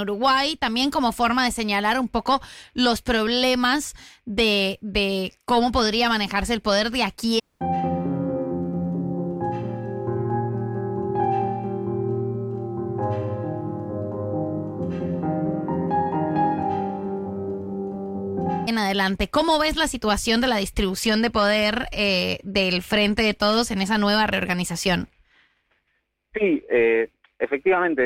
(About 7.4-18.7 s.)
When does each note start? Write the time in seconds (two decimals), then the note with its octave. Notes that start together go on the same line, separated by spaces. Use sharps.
7.61 F2 G5
7.83 F2
8.05 C#3
8.27 F3
8.51 F2
8.73 F2
8.95 C#3
9.18 F3
9.41 A#2 G#5
9.62 G3
9.85 G3
10.07 A#2
10.30 A#2 G#5
10.52 G3
10.75 G3
10.97 A#2
11.15 G#5
11.19 A#2 G5
11.41 G3
11.64 G3
11.86 A#2
12.09 A#2
12.32 G3
12.53 G3
12.77 A#2
12.98 G#2 G#5
13.21 G#2
13.43 D#3
13.66 G3
13.89 G#2
14.11 G#2
14.33 D#3
14.55 G3
14.79 F2
15.00 F2
15.23 D#3
15.46 G3
15.68 F2 A#5
15.90 F2 G#5
16.12 D#3 A#5
16.35 G3 G#5
16.52 G#5
16.57 G2 G5
16.80 G3
17.03 G3
17.26 G2
17.48 G2
17.69 G3
17.92 G3
18.15 G2
18.37 F2 G5
18.46 G#5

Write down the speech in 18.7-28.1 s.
en adelante. ¿Cómo ves la situación de la distribución de poder eh, del Frente de Todos en esa nueva reorganización? Sí, eh, efectivamente,